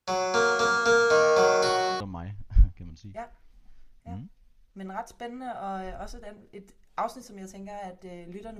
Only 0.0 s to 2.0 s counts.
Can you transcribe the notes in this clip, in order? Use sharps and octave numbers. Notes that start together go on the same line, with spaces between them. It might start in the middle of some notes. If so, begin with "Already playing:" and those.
F#3
A#3
A#3
A#3
D#3
F#3
F#4